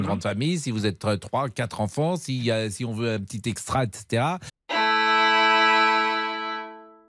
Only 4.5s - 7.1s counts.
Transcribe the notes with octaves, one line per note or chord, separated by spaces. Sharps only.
A3 E4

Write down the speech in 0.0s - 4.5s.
grande famille, si vous êtes 3, 4 enfants, si, si on veut un petit extra, etc.,